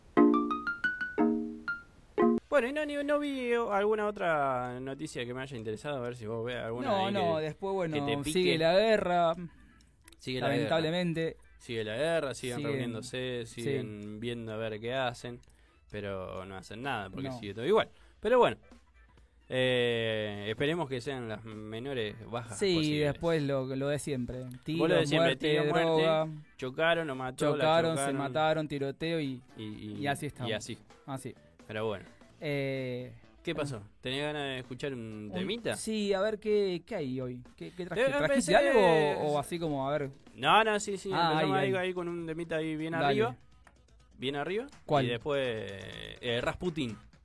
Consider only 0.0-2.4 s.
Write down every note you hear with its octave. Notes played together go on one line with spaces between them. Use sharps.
A#3 D4 F4 G#4
D6
D#6
F6
F#6
F#6
A#3 D#4 G#4
F6
A#3 F4 G#4